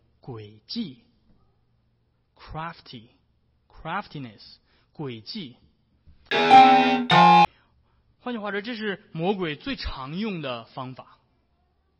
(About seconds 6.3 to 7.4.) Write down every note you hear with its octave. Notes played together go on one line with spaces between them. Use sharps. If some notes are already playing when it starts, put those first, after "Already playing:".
B3 G#4
C4 G5
F3 F#5 G#5